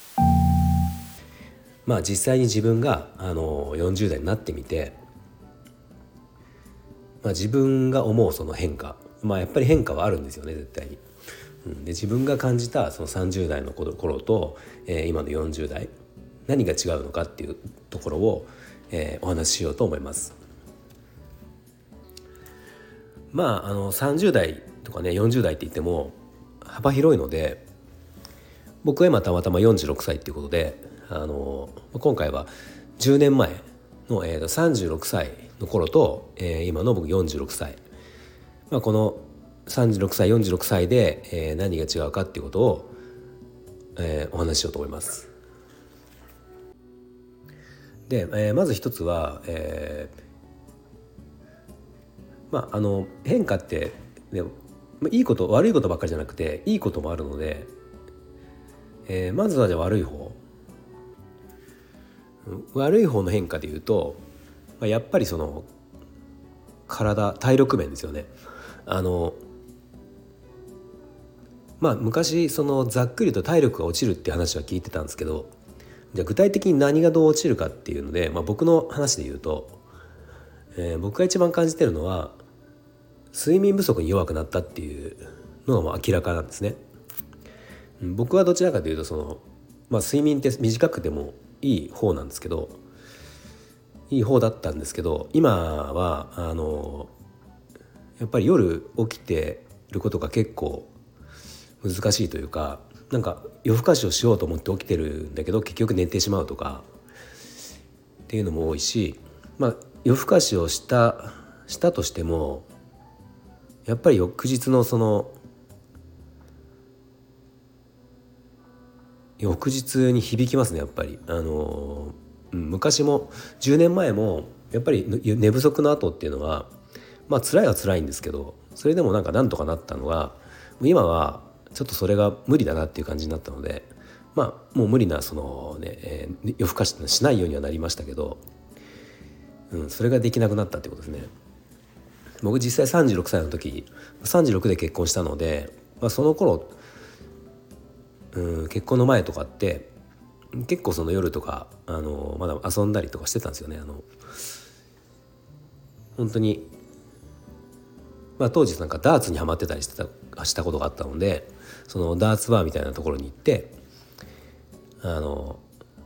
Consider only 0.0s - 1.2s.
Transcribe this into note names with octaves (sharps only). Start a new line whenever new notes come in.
E2 C#3 F3 A#3 G5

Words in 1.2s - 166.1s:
まあ、実際に自分が、あの、40代になってみて、まあ、自分が思うその変化、まあ、やっぱり変化はあるんですよね絶対に。で自分が感じたその30代の頃と、えー、今の40代 何が違うのかっていうところを、えー、お話ししようと思います。まああの30代とかね40代って言っても 幅広いので 僕は今たまたま46歳っていうことであの今回は 10年前 の、えー、36歳の頃と、えー、今の僕46歳、まあ、この 36歳46歳で、えー、何が違うかっていうことを、えー、お話ししようと思います。で、えー、まず一つは、えー、まああの変化って、ね、いいこと悪いことばっかりじゃなくていいこともあるので、えー、まずはじゃあ悪い方悪い方の変化でいうと、まあ、やっぱりその体体力面ですよね。あのまあ昔そのざっくりと体力が落ちるって話は聞いてたんですけどじゃあ具体的に何がどう落ちるかっていうので、まあ、僕の話で言うと、えー、僕が一番感じてるのは睡眠不足に弱くなったっていうのが明らかなんですね。僕はどちらかというとその、まあ、睡眠って短くてもいい方なんですけどいい方だったんですけど今はあのやっぱり夜起きてることが結構難しいというかなんか夜更かしをしようと思って起きてるんだけど結局寝てしまうとかっていうのも多いし、まあ、夜更かしをしたしたとしてもやっぱり翌日のその翌日に響きますねやっぱり。あの昔も 10年前もやっぱり寝不足の後っていうのは まあ辛いは辛いんですけどそれでもなんかなんとかなったのが今はちょっとそれが無理だなっていう感じになったのでまあもう無理なそのね、えー、夜更かししないようにはなりましたけど、うん、それができなくなったってことですね。僕実際36歳の時 36で結婚したので、まあ、その頃、うん、結婚の前とかって結構その夜とかあのまだ遊んだりとかしてたんですよね。あの本当にまあ、当時なんかダーツにはまってたりしてたしたことがあったのでそのダーツバーみたいなところに行ってあの